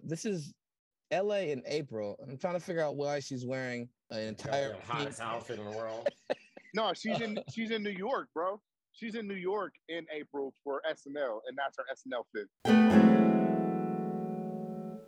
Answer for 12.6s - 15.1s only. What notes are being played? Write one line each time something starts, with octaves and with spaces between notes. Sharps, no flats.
A3 B3 C#4 G4 A4 G5
E3 F#3 G#3 A3 C4